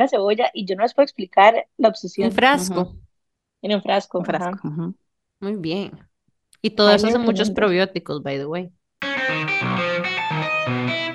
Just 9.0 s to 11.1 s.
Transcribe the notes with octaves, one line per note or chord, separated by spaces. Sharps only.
C#4
C4
D#3
G4
B1
F3
F#4
A5
D#3
D#5
B2
E4